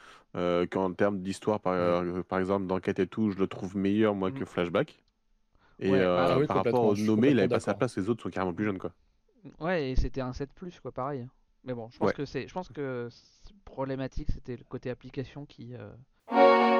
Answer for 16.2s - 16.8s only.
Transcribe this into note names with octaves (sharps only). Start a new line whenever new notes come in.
A#3 C#4 F#4 A#4 C#5